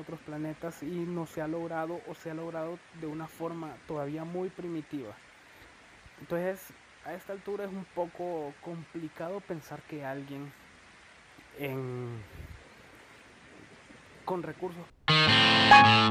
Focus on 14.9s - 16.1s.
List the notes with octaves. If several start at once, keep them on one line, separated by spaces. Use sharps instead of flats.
D#3
A2 C4
G#5 C#6
A2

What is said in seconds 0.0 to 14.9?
otros planetas y no se ha logrado o se ha logrado de una forma todavía muy primitiva. Entonces, a esta altura es un poco complicado pensar que alguien con recursos